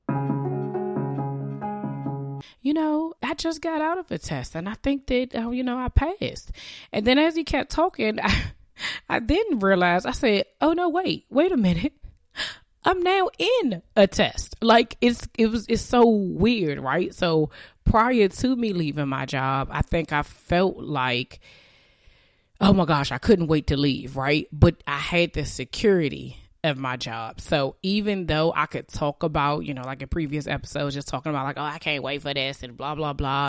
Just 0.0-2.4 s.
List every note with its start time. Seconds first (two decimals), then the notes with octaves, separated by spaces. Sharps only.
0.09 C#3
0.15 G#4
0.30 C#3
0.45 F#4
0.52 G#3
0.74 G#3 F#4
0.96 C#3
1.18 C#3 G#4
1.40 G#3
1.61 G#3 G#4
1.83 C#3
2.06 C#3 G#4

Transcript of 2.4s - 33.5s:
you know, I just got out of a test and I think that, uh, you know, I passed. And then as he kept talking, I, I then realized, I said, oh no, wait, wait a minute. I'm now in a test. Like it's it was it's so weird, right? So prior to me leaving my job, I think I felt like oh my gosh, I couldn't wait to leave, right? But I had the security of my job. So even though I could talk about, you know, like in previous episodes, just talking about like, oh, I can't wait for this and blah, blah, blah.